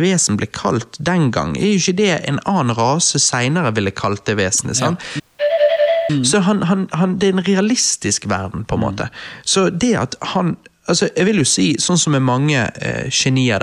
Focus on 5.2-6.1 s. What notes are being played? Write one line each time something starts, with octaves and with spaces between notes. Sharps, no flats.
D5
E5
D5
E5
D5
E5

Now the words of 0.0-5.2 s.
vesen ble kalt den gang, er jo ikke det en annen rase seinere ville kalt det vesenet. sant?